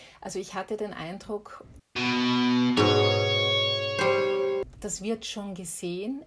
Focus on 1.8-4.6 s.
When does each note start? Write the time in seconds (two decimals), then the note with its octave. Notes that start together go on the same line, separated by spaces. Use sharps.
1.96 B2
2.77 G#2 B2 C#5
3.99 G3 C5